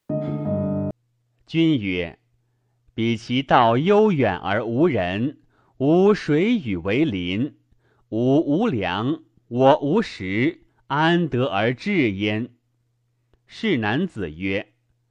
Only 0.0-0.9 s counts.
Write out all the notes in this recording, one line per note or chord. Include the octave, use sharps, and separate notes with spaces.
D3 D#5
D3
G2 D#5
G2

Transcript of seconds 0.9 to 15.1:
君曰：“彼其道悠远而无人，无水与为邻，吾无粮，我无食，安得而治焉？”是男子曰。